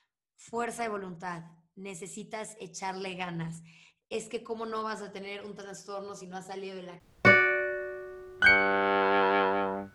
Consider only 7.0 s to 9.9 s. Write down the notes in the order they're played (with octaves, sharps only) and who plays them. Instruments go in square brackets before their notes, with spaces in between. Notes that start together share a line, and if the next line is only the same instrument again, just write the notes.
[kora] F#4 D5
[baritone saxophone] G2 [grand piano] F#6 G6 C#7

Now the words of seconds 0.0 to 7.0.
fuerza de voluntad. Necesitas echarle ganas. Es que cómo no vas a tener un trastorno si no has salido de la